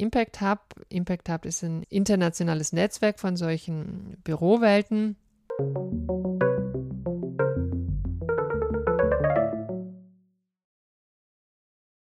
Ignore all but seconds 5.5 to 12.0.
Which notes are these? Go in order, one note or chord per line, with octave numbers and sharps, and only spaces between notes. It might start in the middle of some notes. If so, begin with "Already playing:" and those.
Already playing: A#4 C5
C#3
F#3
D#2
F#3
F#3
C3 B4 C#5
C2
C3
C2
F3
C3
C#3 A#4 C5
F2
F2
G1
F2
E3
A#4
D3 A4 B4
D2 A#4
A4
D2 A#4
F3 A4 B4
D2 B4 C#5
C5 D5
D3 C#5 D#5
F5
A2 D5 E5
A2
F#3